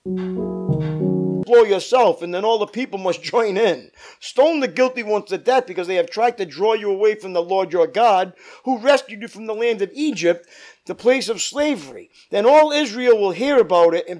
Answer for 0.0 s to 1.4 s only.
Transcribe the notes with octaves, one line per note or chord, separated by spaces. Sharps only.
F#3
A#3 E4 G#4
D#3
F#3 C#4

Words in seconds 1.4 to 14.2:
blow yourself, and then all the people must join in. Stone the guilty ones to death because they have tried to draw you away from the Lord your God, who rescued you from the land of Egypt, the place of slavery. Then all Israel will hear about it and